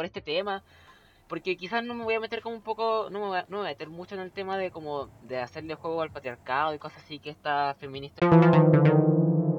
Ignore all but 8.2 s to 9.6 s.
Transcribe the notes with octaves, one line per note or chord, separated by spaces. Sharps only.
F3
E3
F3
D#3
D3
D#3